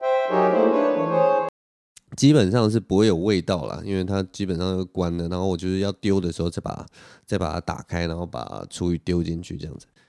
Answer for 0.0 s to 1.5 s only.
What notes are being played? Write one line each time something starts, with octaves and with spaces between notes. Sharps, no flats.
C5 E5 G5
F#3 D#4 G4 G#4 A#4 C#5
A3 A#3 E4 C5
D4 B4 C#5
E3 C#5
G#4 C5 C#5